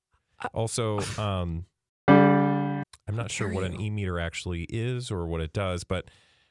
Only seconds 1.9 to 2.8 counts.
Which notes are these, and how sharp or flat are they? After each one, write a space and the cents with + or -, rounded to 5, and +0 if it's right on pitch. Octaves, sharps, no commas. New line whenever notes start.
D3 -45 G3 +0 D5 +0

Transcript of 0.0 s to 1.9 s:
Also, um,